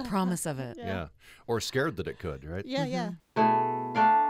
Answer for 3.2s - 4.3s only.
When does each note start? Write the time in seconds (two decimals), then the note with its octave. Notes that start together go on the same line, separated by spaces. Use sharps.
3.36 B2 A3 E4 G#4
3.95 A3 D4 D5 F5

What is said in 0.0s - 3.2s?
the promise of it. Yeah. or scared that it could, right? Yeah, yeah.